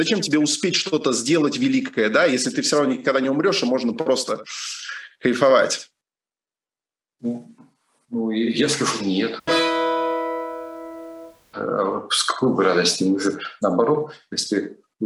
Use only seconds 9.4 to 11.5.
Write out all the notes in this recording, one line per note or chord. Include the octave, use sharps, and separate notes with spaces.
E4 B4 D#5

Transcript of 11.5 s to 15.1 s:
А с какой бы радости? Мы же наоборот, если